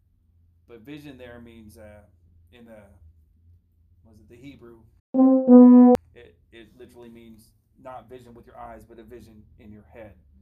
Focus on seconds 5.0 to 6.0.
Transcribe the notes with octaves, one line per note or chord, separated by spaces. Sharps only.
C4
B3